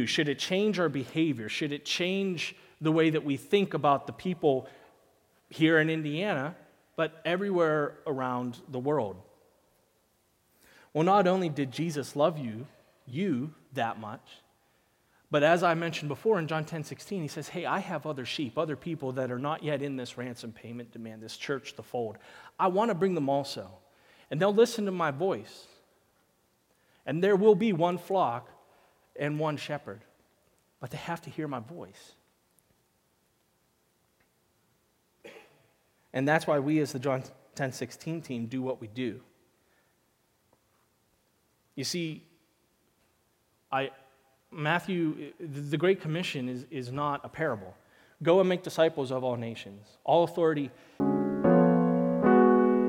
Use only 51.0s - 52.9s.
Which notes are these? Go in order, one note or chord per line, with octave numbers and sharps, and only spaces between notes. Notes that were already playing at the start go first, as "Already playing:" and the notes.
Already playing: D3 G#3 C#4 F#4
F3 B3 F4 A4 C#5
G#3 B3 F#4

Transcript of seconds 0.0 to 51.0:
Should it change our behavior? Should it change the way that we think about the people here in Indiana, but everywhere around the world? Well, not only did Jesus love you, you that much, but as I mentioned before in John 10 16, he says, Hey, I have other sheep, other people that are not yet in this ransom payment demand, this church, the fold. I want to bring them also. And they'll listen to my voice. And there will be one flock and one shepherd. But they have to hear my voice. And that's why we, as the John 10 16 team, do what we do. You see, I, Matthew, the Great Commission is, is not a parable. Go and make disciples of all nations. All authority,